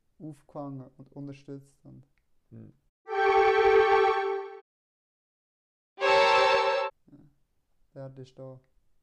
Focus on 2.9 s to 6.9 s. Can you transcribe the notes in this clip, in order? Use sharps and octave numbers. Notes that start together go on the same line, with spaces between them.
G4 A4 G5 C#6
G4 A#4 C5 C#5 A5 E6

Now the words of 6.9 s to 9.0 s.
die Erde ist da.